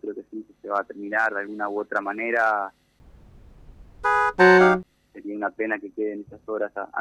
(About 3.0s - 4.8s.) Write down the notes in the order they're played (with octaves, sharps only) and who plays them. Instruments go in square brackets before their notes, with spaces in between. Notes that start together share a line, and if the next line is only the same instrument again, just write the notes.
[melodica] G#4 B4
[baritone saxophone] F#3 [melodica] C5 A5 A#5
[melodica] D#4 G4 F5